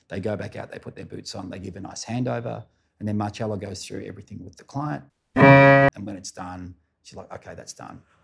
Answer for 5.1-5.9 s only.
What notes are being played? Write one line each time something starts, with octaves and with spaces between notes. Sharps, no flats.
C#3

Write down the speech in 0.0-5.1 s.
They go back out, they put their boots on, they give a nice handover. And then Marcella goes through everything with the client.